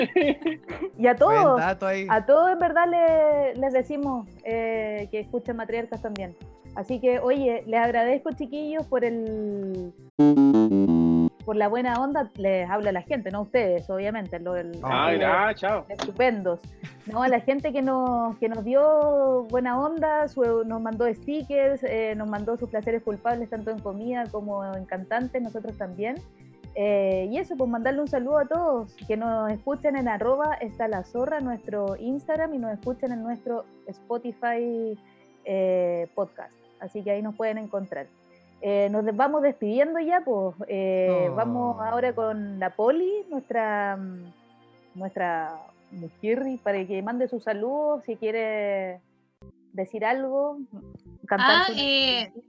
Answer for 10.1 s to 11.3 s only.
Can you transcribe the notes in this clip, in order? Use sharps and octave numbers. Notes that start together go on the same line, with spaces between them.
D3
C#3
A2
G2
E2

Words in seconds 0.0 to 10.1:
Y a todos, a todos en verdad le- les decimos eh, que escuchen matriarcas también. Así que, oye, les agradezco, chiquillos, por el